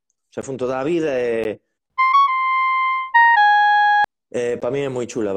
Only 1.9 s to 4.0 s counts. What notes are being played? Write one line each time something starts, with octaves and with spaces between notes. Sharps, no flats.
C6
C#6
C6
A#5
G#5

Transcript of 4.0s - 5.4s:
e para mí é moi chula.